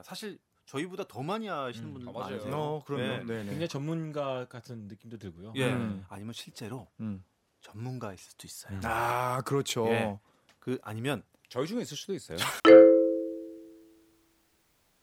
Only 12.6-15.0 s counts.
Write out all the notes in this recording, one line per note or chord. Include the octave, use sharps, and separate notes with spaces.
E4 A4 C5